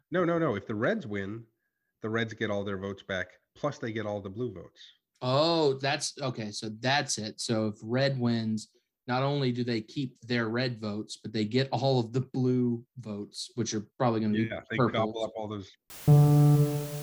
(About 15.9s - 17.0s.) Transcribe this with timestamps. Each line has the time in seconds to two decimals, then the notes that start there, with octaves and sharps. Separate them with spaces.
16.08 D3